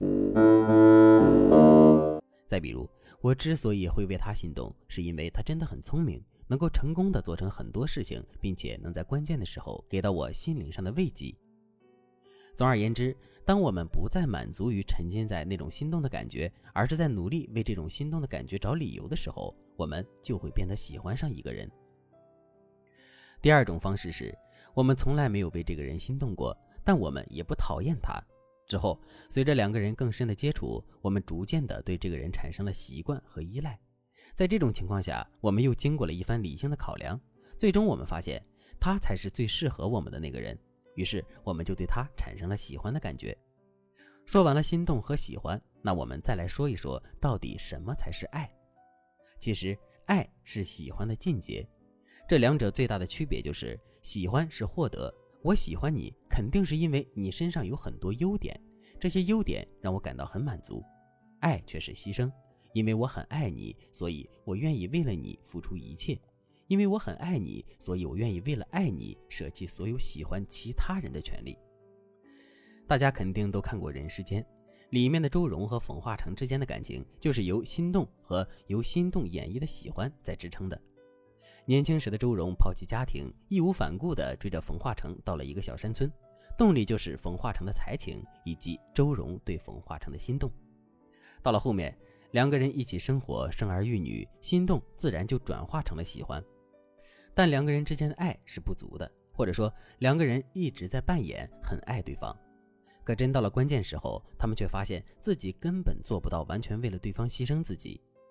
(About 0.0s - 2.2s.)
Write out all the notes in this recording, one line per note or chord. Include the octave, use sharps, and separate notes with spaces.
G1
A2
A2
G1
D#2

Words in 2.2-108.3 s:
再比如，我之所以会为他心动，是因为他真的很聪明，能够成功的做成很多事情，并且能在关键的时候给到我心灵上的慰藉。总而言之，当我们不再满足于沉浸在那种心动的感觉，而是在努力为这种心动的感觉找理由的时候，我们就会变得喜欢上一个人。第二种方式是，我们从来没有为这个人心动过，但我们也不讨厌他。之后，随着两个人更深的接触，我们逐渐的对这个人产生了习惯和依赖。在这种情况下，我们又经过了一番理性的考量，最终我们发现他才是最适合我们的那个人。于是我们就对他产生了喜欢的感觉。说完了心动和喜欢，那我们再来说一说，到底什么才是爱？其实，爱是喜欢的进阶。这两者最大的区别就是，喜欢是获得，我喜欢你，肯定是因为你身上有很多优点，这些优点让我感到很满足。爱却是牺牲，因为我很爱你，所以我愿意为了你付出一切。因为我很爱你，所以我愿意为了爱你舍弃所有喜欢其他人的权利。大家肯定都看过《人世间》，里面的周蓉和冯化成之间的感情，就是由心动和由心动演绎的喜欢在支撑的。年轻时的周蓉抛弃家庭，义无反顾地追着冯化成到了一个小山村，动力就是冯化成的才情以及周蓉对冯化成的心动。到了后面，两个人一起生活，生儿育女，心动自然就转化成了喜欢。但两个人之间的爱是不足的，或者说两个人一直在扮演很爱对方，可真到了关键时候，他们却发现自己根本做不到完全为了对方牺牲自己。